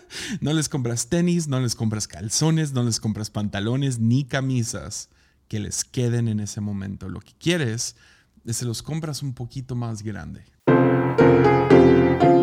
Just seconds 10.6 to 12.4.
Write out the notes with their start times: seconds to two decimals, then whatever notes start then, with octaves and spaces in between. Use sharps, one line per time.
10.67 F1 F2 C#3 F3 C4 C5
11.18 F1 F2 C#3 F3 C4 A#4
11.44 G#4
11.70 F1 F2 C#3 F3 C4 G4
12.20 C#3 F3 C4 F4